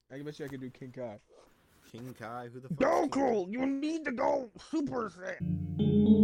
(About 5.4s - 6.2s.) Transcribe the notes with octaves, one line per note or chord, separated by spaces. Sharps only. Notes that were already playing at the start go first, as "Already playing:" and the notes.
Already playing: F#2 D3 F3
F#2 D3 F3 G#3
A3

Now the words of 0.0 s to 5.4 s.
I bet you I could do King Kai. King Kai, who the fuck? Goku, you need to go Super Saiyan.